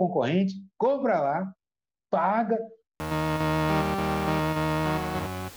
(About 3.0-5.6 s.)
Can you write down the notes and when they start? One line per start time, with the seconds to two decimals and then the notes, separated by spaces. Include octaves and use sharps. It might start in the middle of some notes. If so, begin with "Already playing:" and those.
Already playing: D#2
3.11 D#3
3.40 D#2
3.69 G3
3.98 D#2
4.27 D#3
4.56 D#2
4.85 F#3
5.15 F#2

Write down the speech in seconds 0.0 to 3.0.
concorrente, compra lá, paga,